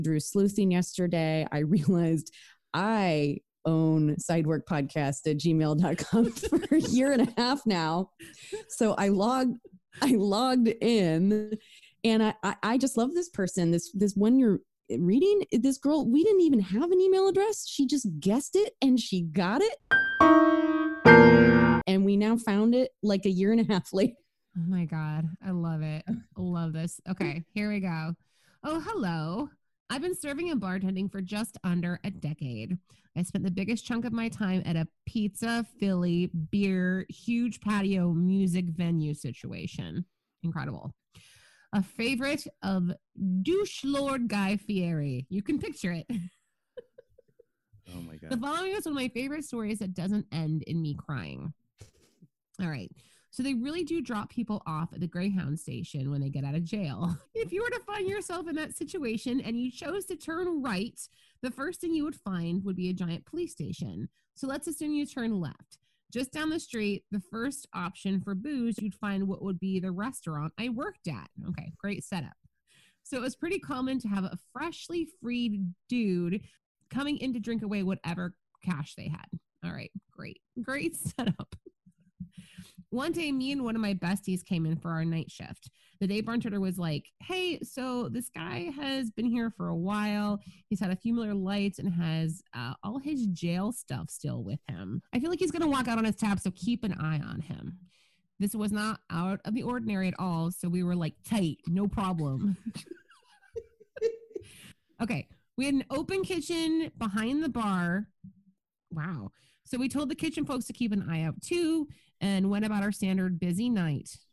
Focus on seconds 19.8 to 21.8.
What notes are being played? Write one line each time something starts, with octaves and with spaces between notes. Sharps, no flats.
G6
D#4 E4 C#6
E2 A#2 A#4 A5 G6 C7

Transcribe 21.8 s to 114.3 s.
And we now found it like a year and a half later. Oh my God. I love it. I love this. Okay, here we go. Oh, hello. I've been serving and bartending for just under a decade. I spent the biggest chunk of my time at a pizza, Philly, beer, huge patio music venue situation. Incredible. A favorite of douche lord Guy Fieri. You can picture it. Oh my God. The following is one of my favorite stories that doesn't end in me crying. All right. So they really do drop people off at the Greyhound station when they get out of jail. If you were to find yourself in that situation and you chose to turn right, the first thing you would find would be a giant police station. So let's assume you turn left. Just down the street, the first option for booze, you'd find what would be the restaurant I worked at. Okay, great setup. So it was pretty common to have a freshly freed dude coming in to drink away whatever cash they had. All right, great, great setup. One day, me and one of my besties came in for our night shift. The day bartender was like, Hey, so this guy has been here for a while. He's had a few Miller Lites and has uh, all his jail stuff still with him. I feel like he's going to walk out on his tab, so keep an eye on him. This was not out of the ordinary at all. So we were like, Tight, no problem. okay, we had an open kitchen behind the bar. Wow. So we told the kitchen folks to keep an eye out too and went about our standard busy night.